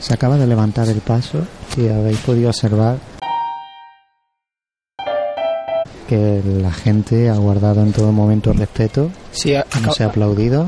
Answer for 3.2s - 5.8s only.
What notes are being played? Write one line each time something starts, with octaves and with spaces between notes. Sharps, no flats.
G5 A#5
G5
D5 F5
E5 G5
E5 G5